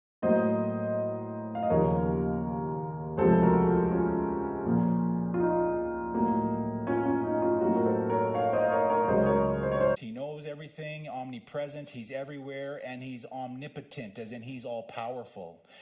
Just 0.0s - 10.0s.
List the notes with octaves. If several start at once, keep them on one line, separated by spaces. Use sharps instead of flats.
A2 F#3 A#3 C5 D#5
F5
D#5
D#2 C#3 F3 A#3 A#4 C#5
C#2 C3 F3 A3 A4 C5
F#4 A#4
F4 A4
C#4 F4
A#2 F3 A#3
F4
D#4
A2 F#3 A#3
C#4 F4
C#4
D#4
C#4 F4
A2 F#3 A#3 D#4 F#4
A#4
A4 C5
A#4 C#5
C#5 F5
C5 D#5
A#4 C#5
A#4 C#5
C#5
C#2 C#3 F#3 C5 D#5
A#4 C#5
C5
C#5
C5